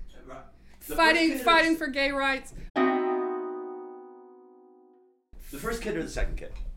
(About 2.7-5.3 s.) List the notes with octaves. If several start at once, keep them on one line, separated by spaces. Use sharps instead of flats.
B3 C4 D#4 F#4 E5 G5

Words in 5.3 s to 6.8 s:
the first kid or the second kid.